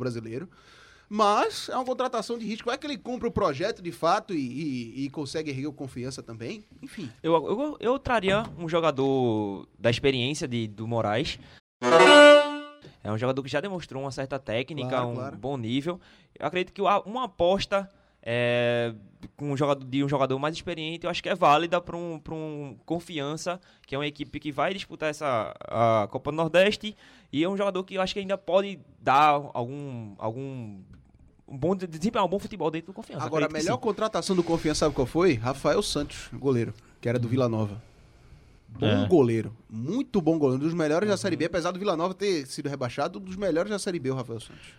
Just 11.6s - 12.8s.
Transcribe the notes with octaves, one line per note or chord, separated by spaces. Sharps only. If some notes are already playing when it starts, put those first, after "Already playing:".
B2
E3
F#3
D4